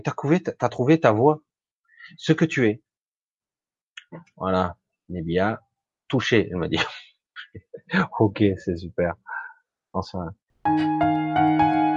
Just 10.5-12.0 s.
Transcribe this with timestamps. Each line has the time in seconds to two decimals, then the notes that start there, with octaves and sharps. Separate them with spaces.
10.65 D#3 G#5
11.00 D#3 F5
11.36 D#3 F#5
11.59 G#5
11.72 D#3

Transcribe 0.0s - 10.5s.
T'as trouvé, t'as trouvé ta voie, ce que tu es. Voilà, bien touché, elle m'a dit. ok, c'est super. Bonsoir.